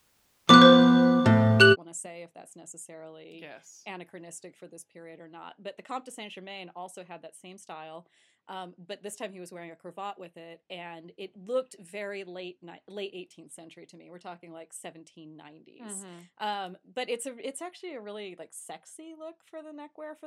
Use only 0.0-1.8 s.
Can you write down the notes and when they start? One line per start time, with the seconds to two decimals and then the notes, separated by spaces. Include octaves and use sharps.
0.49 F3 B3 D6 F#6
0.62 C5
1.26 A2
1.60 G4 F#6 F#7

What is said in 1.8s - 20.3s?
want to say if that's necessarily Yes. anachronistic for this period or not. But the Comte de Saint Germain also had that same style, um, but this time he was wearing a cravat with it, and it looked very late ni- late 18th century to me. We're talking like 1790s. Mhm. Um, but it's a it's actually a really like sexy look for the neckwear for